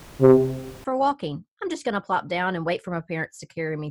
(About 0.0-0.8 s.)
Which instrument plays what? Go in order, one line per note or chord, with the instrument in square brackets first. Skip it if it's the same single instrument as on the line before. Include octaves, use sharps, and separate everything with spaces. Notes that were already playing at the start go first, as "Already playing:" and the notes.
[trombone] C3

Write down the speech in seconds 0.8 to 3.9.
for walking. I'm just going to plop down and wait for my parents to carry me